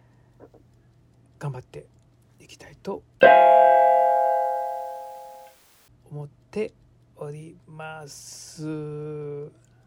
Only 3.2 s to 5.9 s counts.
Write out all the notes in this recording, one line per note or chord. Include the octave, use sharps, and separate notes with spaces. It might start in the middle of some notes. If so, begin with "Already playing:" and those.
C5 E5 F5 G#5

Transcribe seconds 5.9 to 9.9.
思っております